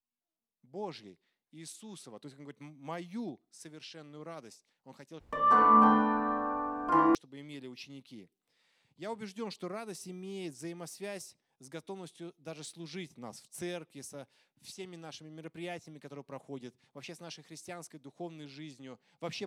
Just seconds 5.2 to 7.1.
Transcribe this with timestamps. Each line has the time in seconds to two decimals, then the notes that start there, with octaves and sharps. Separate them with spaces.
5.32 D5
5.51 A3 B3 D4
5.82 D4 G5
6.88 E3 F4